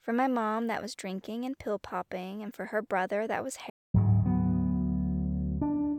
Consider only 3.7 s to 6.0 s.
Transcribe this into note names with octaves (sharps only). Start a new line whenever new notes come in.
D2 G#2 F#3
D2 F#3 B3
D4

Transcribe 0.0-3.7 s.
For my mom, that was drinking and pill popping, and for her brother, that was